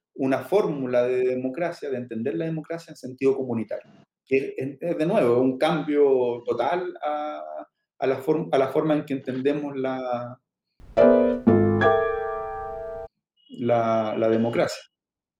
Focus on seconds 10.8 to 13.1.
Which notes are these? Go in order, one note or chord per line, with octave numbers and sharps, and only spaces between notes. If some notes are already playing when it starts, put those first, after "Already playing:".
B3 G#4 A#4 C5 D5 E5
G#1 F4 A4
A4 A#4 E5 G5 D6 G#6